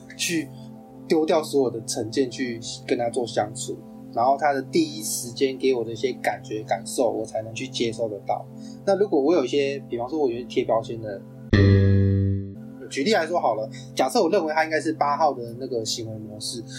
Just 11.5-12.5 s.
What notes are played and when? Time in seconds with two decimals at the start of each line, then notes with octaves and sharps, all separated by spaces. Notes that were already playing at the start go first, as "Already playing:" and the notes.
11.53 G2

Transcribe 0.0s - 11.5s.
去丢掉所有的成见去跟他做相处，然后他的第一时间给我的一些感觉感受，我才能去接受得到。那如果我有一些，比方说我有些贴标签的，